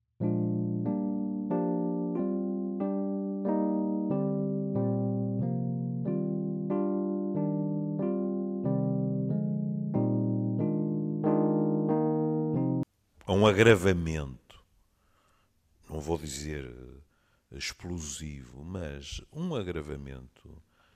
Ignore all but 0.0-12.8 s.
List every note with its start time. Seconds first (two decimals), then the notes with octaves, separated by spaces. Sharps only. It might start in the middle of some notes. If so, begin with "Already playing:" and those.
0.20 A#2 F3 G#3 D4 F4
0.86 G3 A#3 D4
1.50 F3 A#3 D4 G4
2.15 G3 C4 F4
2.80 G3 D4 G4
3.45 G3 A#3 D#4
4.10 D3 G3 C4 G4
4.75 A#2 G3 C4
5.39 C3 F3 A#3
6.05 D#3 G3 C4 F4
6.70 G3 D4 F4
7.34 D#3 G3 D4
7.99 G3 C4 F4
8.64 C3 D#3 G3 C4
9.29 D3 F3 G#3
9.94 A#2 G3 C4 D#4
10.59 D#3 G#3 D4 F4
11.24 D#3 G#3 D4 F4
11.88 D#3 A#3 D#4
12.54 C3 F3 C4 D#4